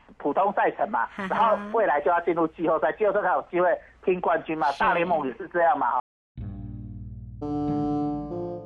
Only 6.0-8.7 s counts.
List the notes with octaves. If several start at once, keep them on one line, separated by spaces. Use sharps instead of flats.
A#1 G2
D3
A1 D#3 G#3
F3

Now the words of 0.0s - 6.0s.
普通赛程嘛，然后未来就要进入季后赛，季后赛才有机会拼冠军嘛，大联盟也是这样嘛，哈。